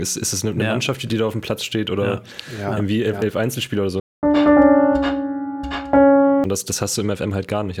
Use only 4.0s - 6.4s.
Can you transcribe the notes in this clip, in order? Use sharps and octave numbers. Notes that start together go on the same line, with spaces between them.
D4
D4
D4
C#4
C#4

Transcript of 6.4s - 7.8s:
Und das, das hast du im FM halt gar nicht.